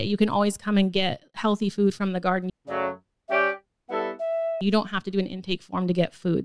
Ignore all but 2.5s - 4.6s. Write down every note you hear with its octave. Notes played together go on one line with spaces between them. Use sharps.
F#2 C#3 F#3 A3 D5
G3 C#4 G4 D5 E5
G3 B3 E4 A4 F#5
E5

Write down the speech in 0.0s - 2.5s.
You can always come and get healthy food from the garden.